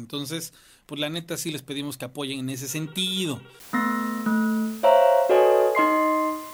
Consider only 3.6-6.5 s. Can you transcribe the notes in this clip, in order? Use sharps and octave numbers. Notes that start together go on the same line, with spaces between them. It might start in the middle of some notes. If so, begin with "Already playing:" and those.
A3 B3 A#6
A3
C5 C#5 E5 F5 A#5
F#4 A4 B4 C#5 D#5 G#5
D#4 D#5 C6 C7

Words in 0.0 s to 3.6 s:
Entonces, pues la neta sí les pedimos que apoyen en ese sentido.